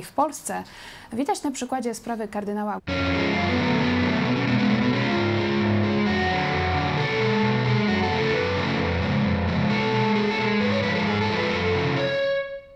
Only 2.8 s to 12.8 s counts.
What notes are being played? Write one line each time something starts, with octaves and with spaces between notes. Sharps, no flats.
F2 C#4
F3
G#3
F#2 F4
B3
D3 F#3 A3
B3
F#2 B3
D3 F#3 A3
B2 B3
C#4
G#3 B3
B3
B2 A3
B3
G#3 C#4
F4
G#2
G#3
G#2
G#3
F2 F#4
D3 F#3
F2
D3
F#3
B2 A4
G#3
B2
G#3
F#2 F#4
A4
C#3 F3 A3
A4
F#2 B4
C#3 F3 A3
F2
C#3 F3 G#3
F2
C#3 F3 G#3
B2 A4
G#3
B2 G#4
A4
G#3
G#2 B4
C#5
F3 G#3 B4
A4
G#2 G#4
A4
F3 G#3
B4
F#2 A4
C#3 F3
C#5